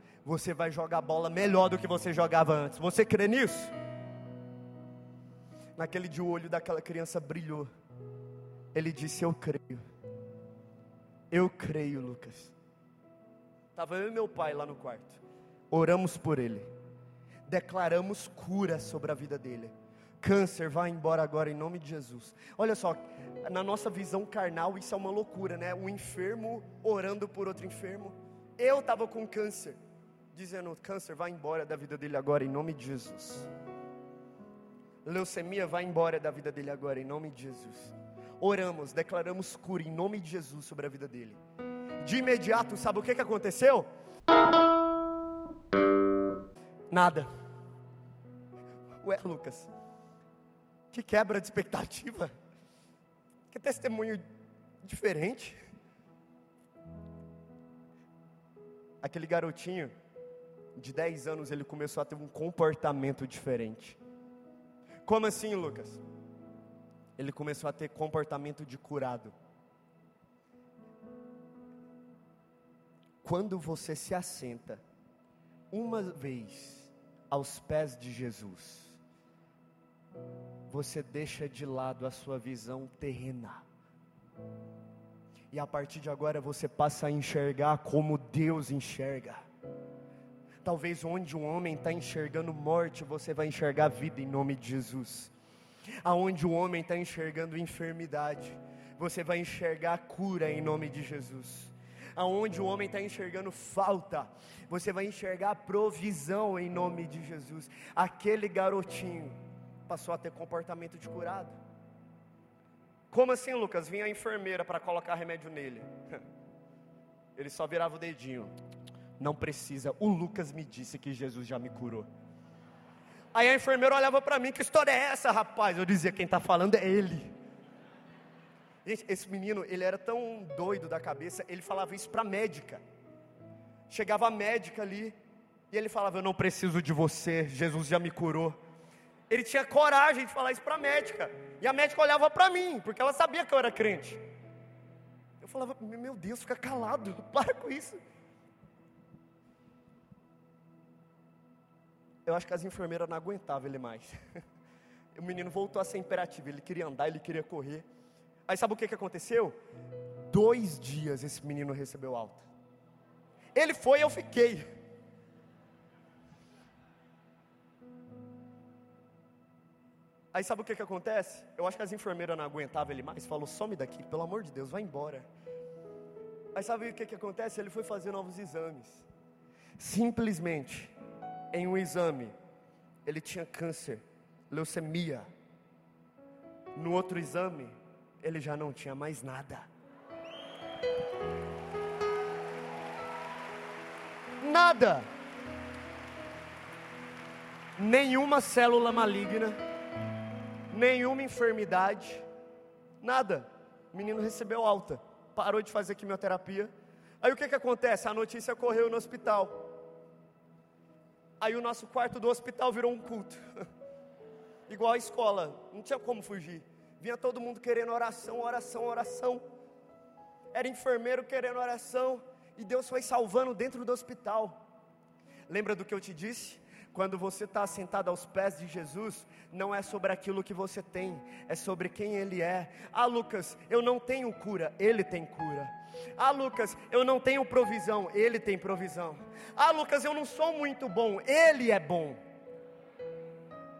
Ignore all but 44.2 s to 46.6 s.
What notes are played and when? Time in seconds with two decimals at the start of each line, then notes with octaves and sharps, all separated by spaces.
44.28 E4 G#4 A#4 F5
44.53 E4
45.73 G2